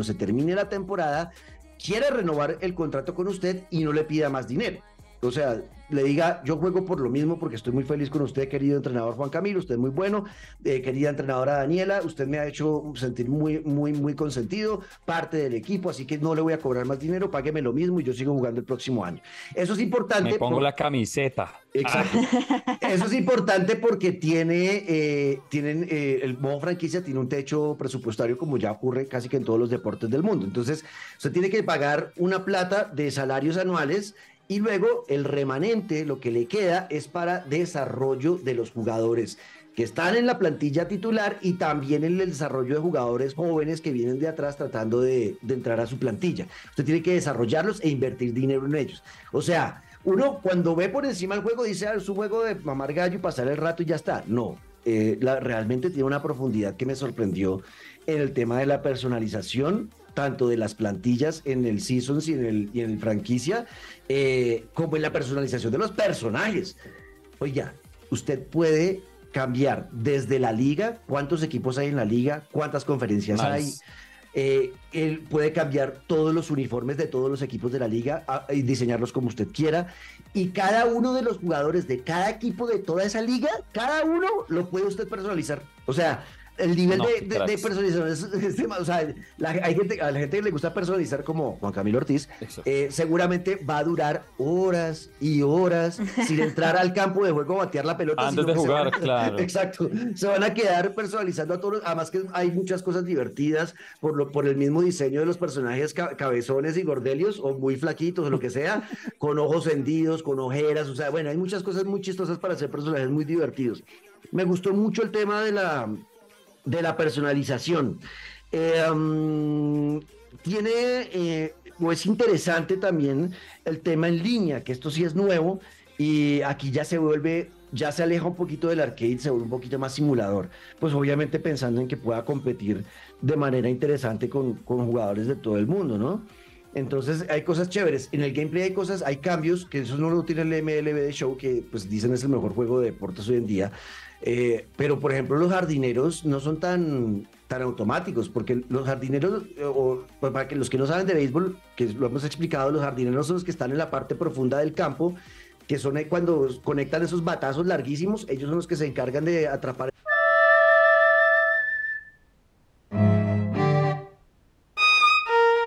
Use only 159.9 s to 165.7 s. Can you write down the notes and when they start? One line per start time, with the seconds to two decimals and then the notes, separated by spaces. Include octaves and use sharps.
160.08 D5 E5 A6
162.91 G#2 F3 E5
163.53 D3 G4 D5
164.78 D#6
165.27 A#4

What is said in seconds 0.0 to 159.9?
se termine la temporada, quiera renovar el contrato con usted y no le pida más dinero. O sea, le diga, yo juego por lo mismo porque estoy muy feliz con usted, querido entrenador Juan Camilo, usted es muy bueno, eh, querida entrenadora Daniela, usted me ha hecho sentir muy, muy, muy consentido, parte del equipo, así que no le voy a cobrar más dinero, págueme lo mismo y yo sigo jugando el próximo año. Eso es importante. Me pongo la camiseta. Exacto. Eso es importante porque tiene, eh, tienen, eh, el modo franquicia tiene un techo presupuestario como ya ocurre casi que en todos los deportes del mundo. Entonces, usted tiene que pagar una plata de salarios anuales y luego el remanente, lo que le queda, es para desarrollo de los jugadores que están en la plantilla titular y también en el desarrollo de jugadores jóvenes que vienen de atrás tratando de, entrar a su plantilla. Usted tiene que desarrollarlos e invertir dinero en ellos. O sea, uno cuando ve por encima el juego dice, ah, es un juego de mamar gallo y pasar el rato y ya está. No, eh, realmente tiene una profundidad que me sorprendió en el tema de la personalización, tanto de las plantillas en el Seasons y en el, y en el franquicia, eh, como en la personalización de los personajes. Oiga, usted puede cambiar desde la liga, cuántos equipos hay en la liga, cuántas conferencias hay. Eh, él puede cambiar todos los uniformes de todos los equipos de la liga y diseñarlos como usted quiera. Y cada uno de los jugadores de cada equipo de toda esa liga, cada uno lo puede usted personalizar. O sea, el nivel de, de, personalización es, o sea, hay gente, a la gente que le gusta personalizar como Juan Camilo Ortiz, eh, seguramente va a durar horas y horas sin entrar al campo de juego a batear la pelota. Antes de jugar, claro. Exacto. Se van a quedar personalizando a todos. Además que hay muchas cosas divertidas por, lo, por el mismo diseño de los personajes cabezones y gordelios o muy flaquitos o lo que sea, con ojos hendidos, con ojeras. O sea, bueno, hay muchas cosas muy chistosas para hacer personajes muy divertidos. Me gustó mucho el tema de la de la personalización. Eh, tiene, eh, o es interesante también el tema en línea, que esto sí es nuevo y aquí ya se vuelve, ya se aleja un poquito del arcade, se vuelve un poquito más simulador, pues obviamente pensando en que pueda competir de manera interesante con, con jugadores de todo el mundo, ¿no? Entonces hay cosas chéveres. En el gameplay hay cosas, hay cambios, que eso no lo tiene el MLB Show, que pues dicen es el mejor juego de deportes hoy en día. Eh, pero, por ejemplo, los jardineros no son tan, tan automáticos, porque los jardineros, eh, o pues, para que los que no saben de béisbol, que lo hemos explicado, los jardineros son los que están en la parte profunda del campo que son cuando conectan esos batazos larguísimos, ellos son los que se encargan de atrapar